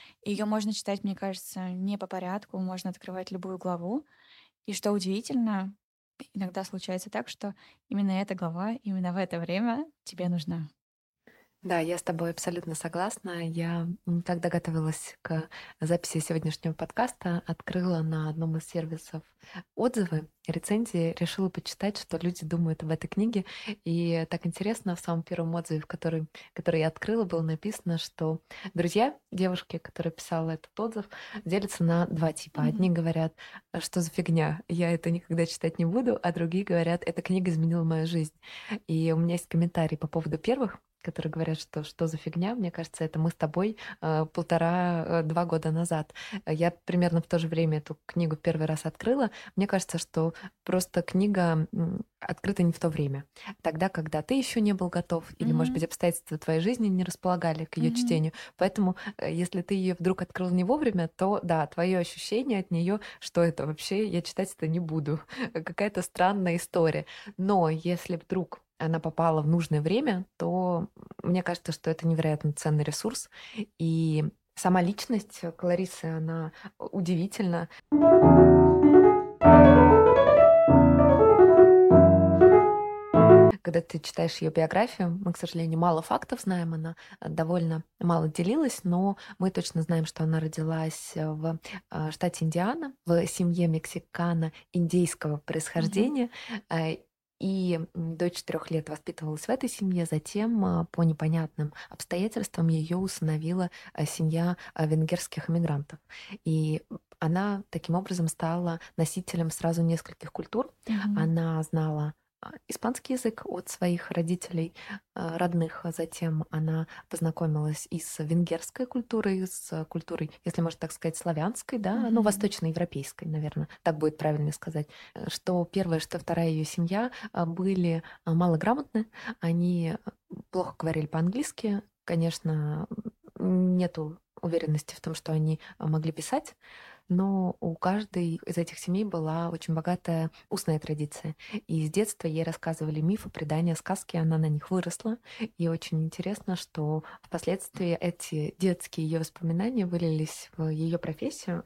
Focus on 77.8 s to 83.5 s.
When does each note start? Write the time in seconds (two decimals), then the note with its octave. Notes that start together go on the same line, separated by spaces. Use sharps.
77.92 D4
78.01 E4
78.11 F#4
78.22 E2 C#3 E3 G#4
78.37 F#4
78.83 D4
78.93 F#4
79.03 G#4
79.41 E2 D3 E5
79.52 D5
79.64 C#5
79.76 B4
79.90 A4
80.06 B4
80.16 C#5
80.27 D5
80.37 E5
80.68 E2 C#3 E3
80.99 D5
81.09 C#5
81.19 A4
81.29 G#4
81.39 F#4
81.48 E4
81.57 F#4
81.90 F#2 E3 E4
82.41 F#4
82.52 G#4
83.14 A2 E3 E4
83.29 F#4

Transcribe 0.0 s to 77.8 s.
Ее можно читать, мне кажется, не по порядку, можно открывать любую главу. И что удивительно, иногда случается так, что именно эта глава, именно в это время тебе нужна. Да, я с тобой абсолютно согласна. Я, когда готовилась к записи сегодняшнего подкаста, открыла на одном из сервисов отзывы, рецензии, решила почитать, что люди думают об этой книге. И так интересно, в самом первом отзыве, который, который я открыла, было написано, что друзья девушки, которая писала этот отзыв, делятся на два типа. Mm-hmm. Одни говорят, что за фигня, я это никогда читать не буду, а другие говорят, эта книга изменила мою жизнь. И у меня есть комментарий по поводу первых которые говорят, что что за фигня, мне кажется, это мы с тобой э, полтора-два э, года назад. Я примерно в то же время эту книгу первый раз открыла. Мне кажется, что просто книга открыта не в то время. Тогда, когда ты еще не был готов, или, mm-hmm. может быть, обстоятельства твоей жизни не располагали к ее mm-hmm. чтению. Поэтому, э, если ты ее вдруг открыл не вовремя, то да, твое ощущение от нее, что это вообще, я читать это не буду. Какая-то странная история. Но если вдруг она попала в нужное время, то мне кажется, что это невероятно ценный ресурс. И сама личность Кларисы, она удивительна.